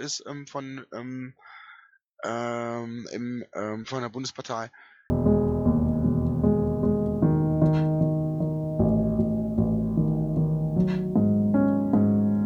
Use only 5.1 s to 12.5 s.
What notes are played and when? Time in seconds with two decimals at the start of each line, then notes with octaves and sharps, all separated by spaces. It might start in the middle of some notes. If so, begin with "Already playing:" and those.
Already playing: E1 D#2
5.26 G#3
5.65 D#2
6.05 E1
6.43 G#3
6.83 G#3
7.22 D#3
7.62 D#3
8.01 D#3
8.40 D#3
8.79 A1
9.19 A1
9.58 A1
9.97 D#3
10.37 D#3
10.76 F#3
11.16 G#2
11.54 C#4
11.93 G#2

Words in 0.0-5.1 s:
ist ähm, von ähm, ähm, im, ähm, von der Bundespartei,